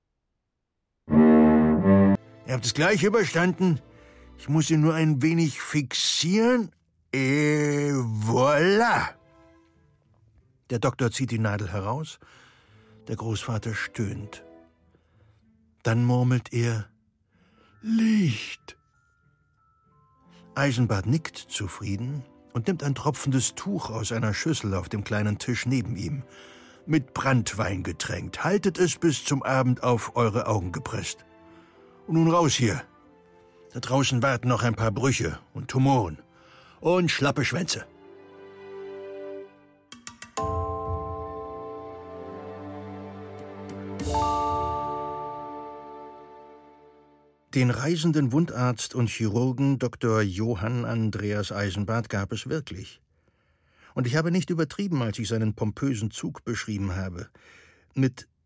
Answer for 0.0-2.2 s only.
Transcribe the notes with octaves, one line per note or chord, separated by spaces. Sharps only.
D#2
G2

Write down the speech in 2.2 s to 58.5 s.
Ihr habt es gleich überstanden. Ich muss ihn nur ein wenig fixieren. Et voilà! Der Doktor zieht die Nadel heraus. Der Großvater stöhnt. Dann murmelt er Licht. Eisenbart nickt zufrieden und nimmt ein tropfendes Tuch aus einer Schüssel auf dem kleinen Tisch neben ihm. Mit Brandwein getränkt. Haltet es bis zum Abend auf eure Augen gepresst. Und nun raus hier. Da draußen warten noch ein paar Brüche und Tumoren. Und schlappe Schwänze. Den reisenden Wundarzt und Chirurgen Dr. Johann Andreas Eisenbart gab es wirklich. Und ich habe nicht übertrieben, als ich seinen pompösen Zug beschrieben habe. Mit